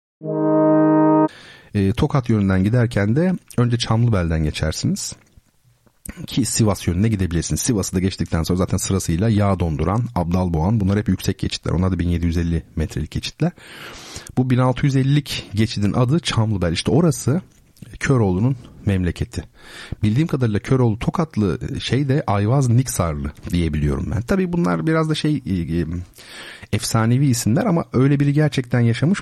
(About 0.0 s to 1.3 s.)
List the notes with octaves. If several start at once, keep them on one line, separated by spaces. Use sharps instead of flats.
D#3 G#3 D#4